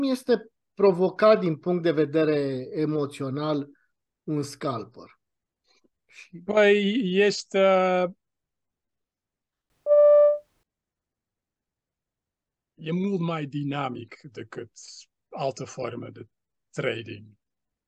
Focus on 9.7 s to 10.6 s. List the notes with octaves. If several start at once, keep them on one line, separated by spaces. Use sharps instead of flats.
D5